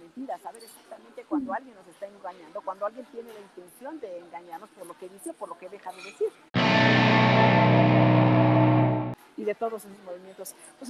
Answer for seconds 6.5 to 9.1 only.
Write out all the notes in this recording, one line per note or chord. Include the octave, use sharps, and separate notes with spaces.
B1 A3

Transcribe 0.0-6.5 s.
mentira, saber exactamente cuando alguien nos está engañando, cuando alguien tiene la intención de engañarnos por lo que dice o por lo que deja de decir,